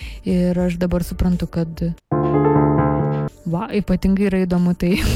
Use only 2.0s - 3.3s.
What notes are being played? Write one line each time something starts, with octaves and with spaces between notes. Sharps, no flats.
D2 F4
F4
D3 G#4
A4
D2
D2
D2